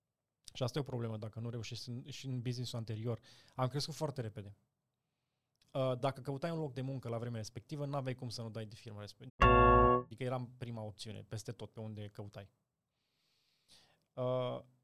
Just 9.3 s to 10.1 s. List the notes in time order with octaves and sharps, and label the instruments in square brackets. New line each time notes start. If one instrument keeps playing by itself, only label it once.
[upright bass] A1 [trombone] B2 [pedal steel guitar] C#5 F5 A5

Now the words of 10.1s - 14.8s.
Adică eram prima opțiune, peste tot, pe unde căutai. Uh,